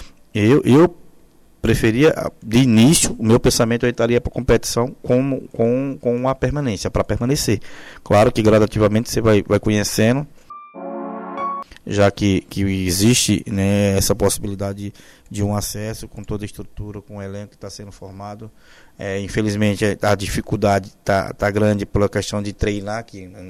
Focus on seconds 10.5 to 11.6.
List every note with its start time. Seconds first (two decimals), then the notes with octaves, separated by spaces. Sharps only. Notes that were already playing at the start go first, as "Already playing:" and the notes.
Already playing: D6
10.74 F#3 A3 C#4 F4
11.37 C#6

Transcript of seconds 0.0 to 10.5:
Eu, eu preferia, de início, o meu pensamento eu estaria para competição com, com, com a permanência, para permanecer. Claro que gradativamente você vai, vai conhecendo,